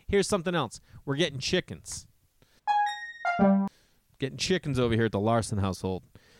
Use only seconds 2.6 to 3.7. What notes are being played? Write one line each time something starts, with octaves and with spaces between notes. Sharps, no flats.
G#5
A#6
F5
G3